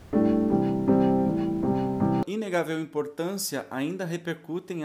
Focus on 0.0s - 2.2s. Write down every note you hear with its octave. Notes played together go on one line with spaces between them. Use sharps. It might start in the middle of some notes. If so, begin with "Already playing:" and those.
A2 G3 A3 D4
C3 E3 G3
C3 E3 G3 C4
A2 E3 G3
C3 G3
C3 E3 G3